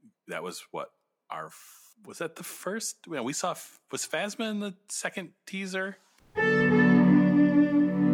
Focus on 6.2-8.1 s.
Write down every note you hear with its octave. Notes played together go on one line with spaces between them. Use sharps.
D3 F#3 B3 A4
A4
D4
D3 F#3 B3